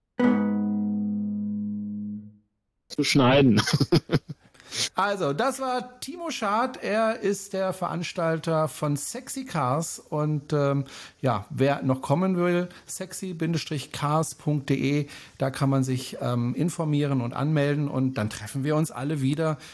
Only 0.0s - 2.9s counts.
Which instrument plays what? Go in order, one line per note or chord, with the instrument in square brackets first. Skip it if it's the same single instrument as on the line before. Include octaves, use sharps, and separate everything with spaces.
[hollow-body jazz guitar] G#2 B3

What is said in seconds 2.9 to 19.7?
zu schneiden. Also, das war Timo Schad. Er ist der Veranstalter von Sexy Cars. Und ähm, ja, wer noch kommen will, sexy-cars.de, da kann man sich ähm, informieren und anmelden. Und dann treffen wir uns alle wieder